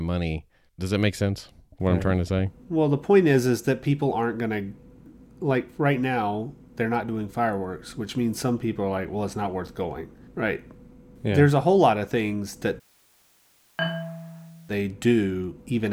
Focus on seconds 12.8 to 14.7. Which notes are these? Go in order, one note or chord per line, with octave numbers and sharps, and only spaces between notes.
E3